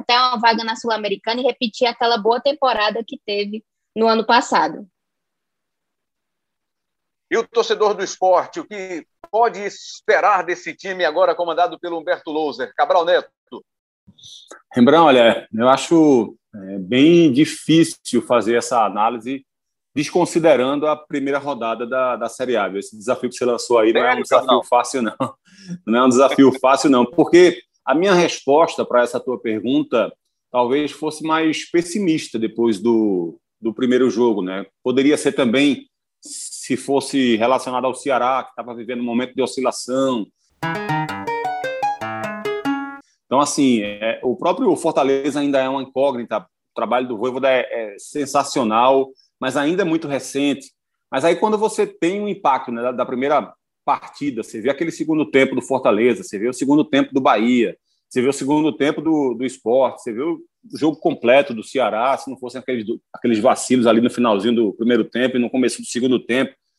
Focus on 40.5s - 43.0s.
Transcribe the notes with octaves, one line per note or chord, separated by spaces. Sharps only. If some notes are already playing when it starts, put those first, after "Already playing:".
E3
G#3
D#3
G2
A#4
F#5
C5
G#5
A2
G#3
G#4
C#4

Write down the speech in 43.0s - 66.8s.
Então, assim, é, o próprio Fortaleza ainda é uma incógnita. O trabalho do Voivoda é, é sensacional, mas ainda é muito recente. Mas aí, quando você tem um impacto né, da, da, primeira partida, você vê aquele segundo tempo do Fortaleza, você vê o segundo tempo do Bahia, você vê o segundo tempo do, do esporte, você vê o jogo completo do Ceará, se não fossem aqueles, aqueles vacilos ali no finalzinho do primeiro tempo e no começo do segundo tempo.